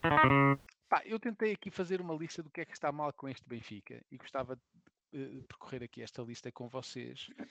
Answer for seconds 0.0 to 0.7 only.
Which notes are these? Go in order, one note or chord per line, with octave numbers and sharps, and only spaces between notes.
E3
D3
D#4
C3
C#3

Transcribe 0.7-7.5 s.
pá, eu tentei aqui fazer uma lista do que é que está mal com este Benfica e gostava de uh, percorrer aqui esta lista com vocês